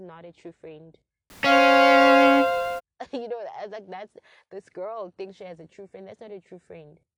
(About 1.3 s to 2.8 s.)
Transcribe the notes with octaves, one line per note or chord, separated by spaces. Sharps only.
C#4 C5 F5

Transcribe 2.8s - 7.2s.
you know I like that's this girl thinks she has a true friend that's not a true friend